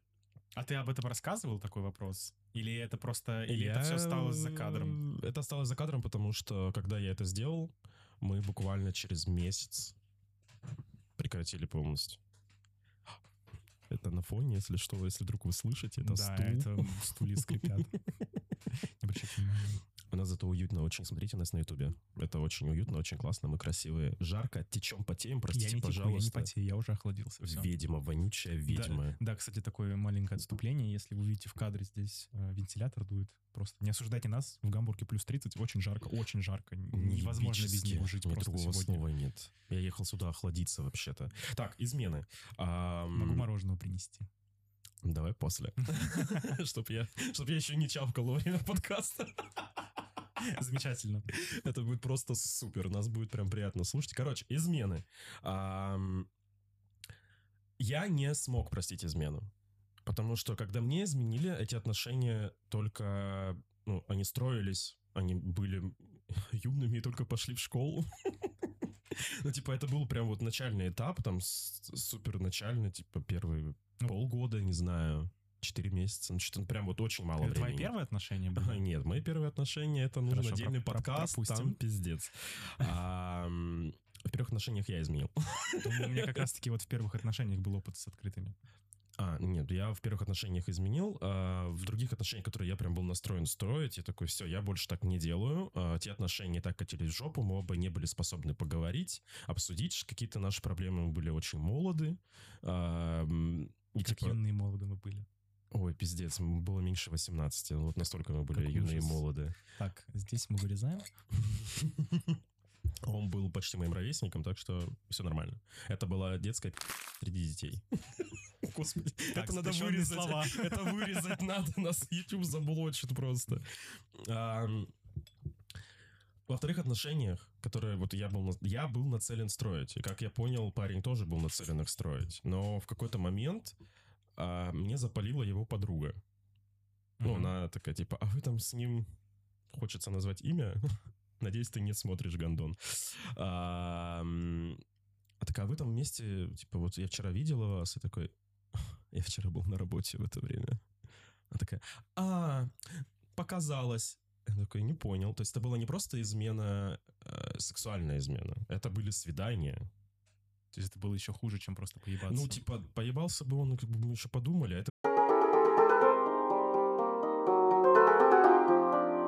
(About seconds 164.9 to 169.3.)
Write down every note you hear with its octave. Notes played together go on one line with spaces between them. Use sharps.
C#4 G#4 A#4
G#4 A#4
E4 G4 A4
G#4 A#4
G#3 G4 A4
G#4 A#4
G#3 G4 A4
A4 B4
C4 A#4 C5
D#4
G3
G3
A#3
D#4
F#3
F#3
C5
A3 A4 B4
G#4 A#4
C4 G4 A4
F#4 G#4
D#4 F4 G4
F3
D4